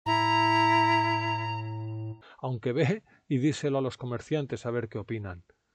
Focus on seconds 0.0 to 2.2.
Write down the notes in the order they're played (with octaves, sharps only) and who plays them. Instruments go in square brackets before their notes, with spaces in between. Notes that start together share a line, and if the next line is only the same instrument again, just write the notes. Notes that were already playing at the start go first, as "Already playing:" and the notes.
[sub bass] A2 [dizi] E4 [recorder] A#5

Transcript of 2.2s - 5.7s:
aunque ve y díselo a los comerciantes a ver qué opinan.